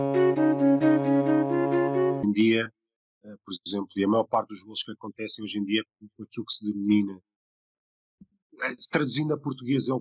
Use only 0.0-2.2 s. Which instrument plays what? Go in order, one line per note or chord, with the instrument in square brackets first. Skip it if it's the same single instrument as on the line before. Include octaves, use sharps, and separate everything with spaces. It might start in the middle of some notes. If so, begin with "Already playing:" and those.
Already playing: [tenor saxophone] C#3
[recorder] F#4
[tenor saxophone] C#3 [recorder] D#4
[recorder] C#4
[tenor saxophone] C#3 [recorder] D#4
[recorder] C#4
D#4
F4
F4
F#4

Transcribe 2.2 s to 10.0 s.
em dia, por exemplo, e a maior parte dos gols que acontecem hoje em dia com aquilo que se denomina, traduzindo a português, é o